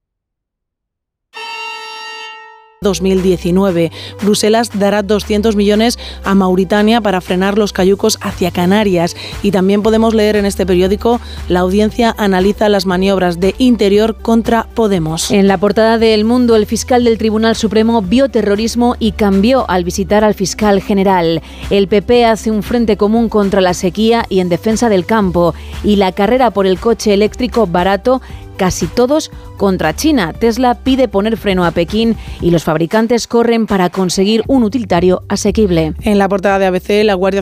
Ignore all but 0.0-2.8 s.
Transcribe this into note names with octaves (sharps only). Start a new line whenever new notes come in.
A4 A#5